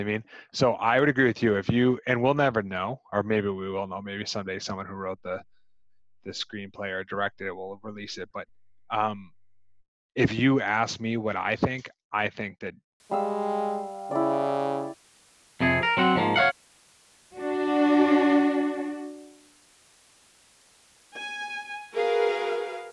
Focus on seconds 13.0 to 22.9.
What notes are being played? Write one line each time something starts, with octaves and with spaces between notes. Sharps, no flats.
G3 G#3 F5 E6
C#3 E4 D5
F2 C3 G#4
A#4
F#3 C4 F#5
G#2 F3 A#3
C#5 D5 F5 F#5
D4 F#4
G#5
F#4 G#4 A#4 B4 F5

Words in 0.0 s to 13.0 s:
mean so I would agree with you if you and we'll never know or maybe we will know maybe someday someone who wrote the the screenplay or directed it will release it but um if you ask me what I think I think that